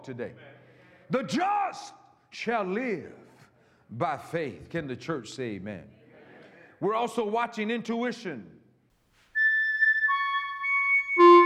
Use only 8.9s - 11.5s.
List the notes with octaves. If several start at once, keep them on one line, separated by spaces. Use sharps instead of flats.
A6
C#6
C#7
F4